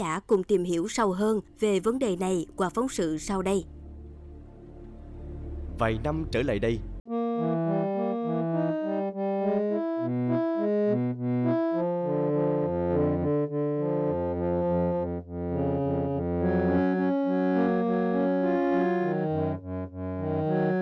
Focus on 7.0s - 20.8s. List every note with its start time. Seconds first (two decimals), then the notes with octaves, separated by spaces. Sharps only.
7.08 A#3
7.38 E3
7.66 G3
7.95 A#3
8.24 E3
8.53 D#4
8.83 G3
9.13 G3
9.41 G#3
9.70 E4
9.99 B2
10.29 E4
10.57 G#3
10.87 B2
11.15 B2
11.45 E4
11.74 F3
12.03 D3
12.32 F3
12.62 F2
12.90 D3
13.19 D3
13.48 D3
13.77 F3
14.06 F2
14.36 F3
14.64 F2
14.94 F2
15.22 F2
15.51 C#3
15.81 F2
16.10 F2
16.40 F#3
16.68 C#4
16.97 C#4
17.26 F#3
17.55 A#3
17.85 F#3
18.13 C#4
18.42 F4
18.72 F#3
19.00 D#3
19.29 F#2
19.59 F#2
19.88 F#2
20.18 D#3
20.46 F#3